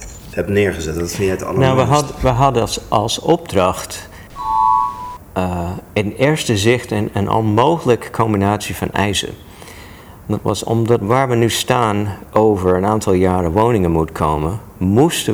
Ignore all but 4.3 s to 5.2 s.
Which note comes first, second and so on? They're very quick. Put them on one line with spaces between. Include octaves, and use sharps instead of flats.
C#6 B5 A5